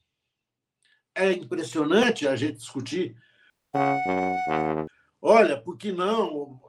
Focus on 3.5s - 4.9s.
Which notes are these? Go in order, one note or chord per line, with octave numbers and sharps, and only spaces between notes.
C#3 F#5
F#2
D#2